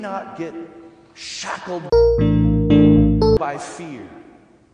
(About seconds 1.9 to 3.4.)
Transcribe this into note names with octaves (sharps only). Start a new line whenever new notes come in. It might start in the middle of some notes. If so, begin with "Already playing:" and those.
A#1 A#4
A2 E3 A3 D4
A#1
A2 E3 A3 D4
A#1
A2 A4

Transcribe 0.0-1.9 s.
not get shackled